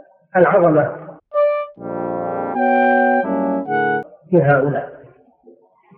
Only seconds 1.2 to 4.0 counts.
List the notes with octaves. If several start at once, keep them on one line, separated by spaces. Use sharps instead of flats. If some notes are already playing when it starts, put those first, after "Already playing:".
D5
A#1 F2 G3
B3 F#4 C#5 F#5 G5
F#2 G3 A#3 C#4 D4 E4
A2 D3 G#4 A#4 F#5